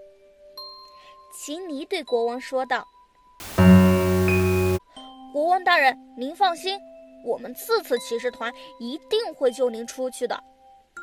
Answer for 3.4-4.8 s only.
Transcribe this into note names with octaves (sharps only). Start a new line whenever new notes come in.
F#2
D#7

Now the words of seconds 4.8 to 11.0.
：“国王大人，您放心，我们次次骑士团一定会救您出去的。”